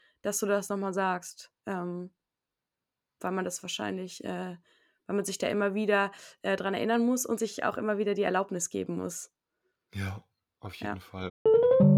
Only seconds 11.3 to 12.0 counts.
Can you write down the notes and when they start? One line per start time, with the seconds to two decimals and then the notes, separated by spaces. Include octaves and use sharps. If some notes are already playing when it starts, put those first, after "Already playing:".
11.46 A4
11.54 A#4
11.63 B4
11.71 C5
11.80 D3 G3 C#5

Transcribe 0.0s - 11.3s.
dass du das nochmal sagst, ähm, weil man das wahrscheinlich äh, weil man sich da immer wieder äh, dran erinnern muss und sich auch immer wieder die Erlaubnis geben muss. Ja, auf jeden ja. Fall.